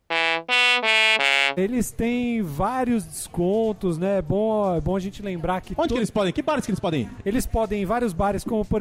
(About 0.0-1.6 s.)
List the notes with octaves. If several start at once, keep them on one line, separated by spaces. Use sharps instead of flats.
E3
B3
A3
C#3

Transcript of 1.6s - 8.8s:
eles têm vários descontos, né? É bom, é bom a gente lembrar que Onde que eles podem? Que bares que eles podem ir? eles podem ir em vários bares, como por